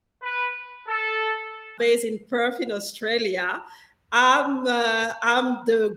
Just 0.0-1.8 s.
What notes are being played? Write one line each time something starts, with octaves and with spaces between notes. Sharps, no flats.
B4
A4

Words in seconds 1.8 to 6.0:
based in Perth, in Australia. I'm uh, I'm the